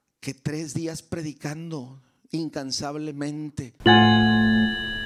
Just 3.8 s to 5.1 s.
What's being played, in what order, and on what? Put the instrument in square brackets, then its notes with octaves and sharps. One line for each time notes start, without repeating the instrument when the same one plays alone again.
[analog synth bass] A2 [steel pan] F4 F#5 G#5 [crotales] G#6 A6 F#7